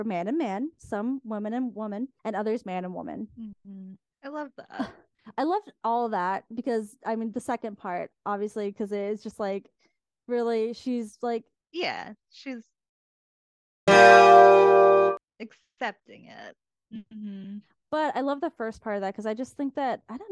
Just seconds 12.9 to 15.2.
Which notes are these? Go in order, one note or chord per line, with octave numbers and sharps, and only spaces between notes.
A#2 G3